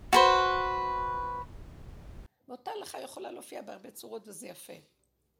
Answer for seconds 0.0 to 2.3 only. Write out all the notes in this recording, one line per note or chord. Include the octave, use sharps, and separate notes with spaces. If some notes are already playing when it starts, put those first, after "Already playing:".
F#4 B4 C5